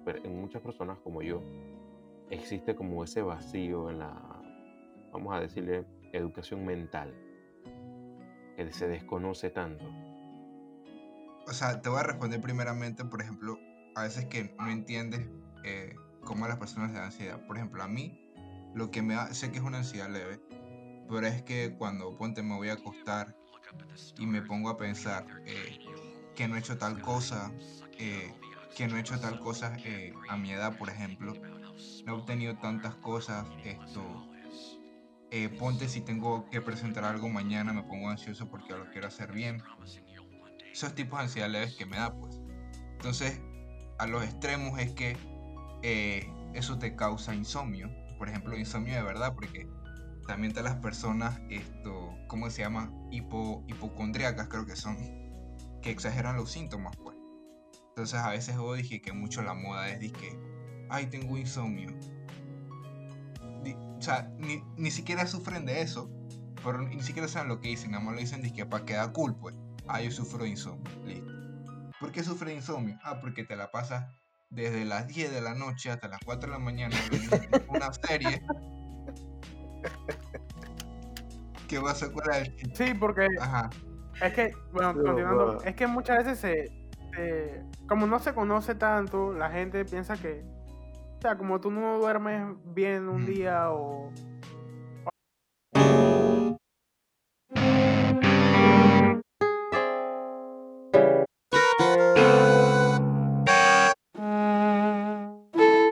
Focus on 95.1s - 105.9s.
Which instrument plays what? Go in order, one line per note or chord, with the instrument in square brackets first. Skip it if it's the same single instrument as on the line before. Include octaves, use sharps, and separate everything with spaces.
[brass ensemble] F#1 A2 [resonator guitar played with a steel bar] C#3 [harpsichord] G3 G#3 D4 [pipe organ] A#3
[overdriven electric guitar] D2 G#2 [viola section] C4
[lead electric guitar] G2 [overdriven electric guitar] C#3
[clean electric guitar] G3 [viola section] G#3 A#3
[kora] G#4
C4 G#4 D5 E5
C#3 E3 G3
[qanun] A#4 A#5 C#6 [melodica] B4
[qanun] F3 [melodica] B4 F#5
[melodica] A#4
[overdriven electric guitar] C#2 [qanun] B3 C4 A4 [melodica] B4 F#5
[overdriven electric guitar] A#4 F#5 [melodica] C#5 G5
[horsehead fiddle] G#3
E4 A4